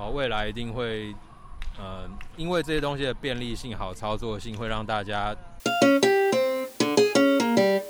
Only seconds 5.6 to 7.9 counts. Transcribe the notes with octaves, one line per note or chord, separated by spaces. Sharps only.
F5
C#4
G4
C4
D3
G#4
C#4
A#3
G3